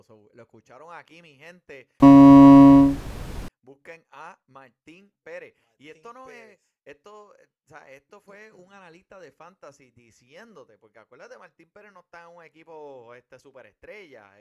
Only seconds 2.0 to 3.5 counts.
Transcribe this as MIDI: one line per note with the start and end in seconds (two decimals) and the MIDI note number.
2.02 2.89 49